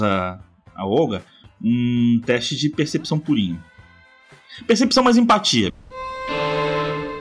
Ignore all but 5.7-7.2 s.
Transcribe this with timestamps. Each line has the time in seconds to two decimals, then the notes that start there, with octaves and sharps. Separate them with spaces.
5.94 C5
6.29 D#3 D4 A4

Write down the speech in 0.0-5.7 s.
a, a Olga, um teste de percepção purinho. Percepção mais empatia,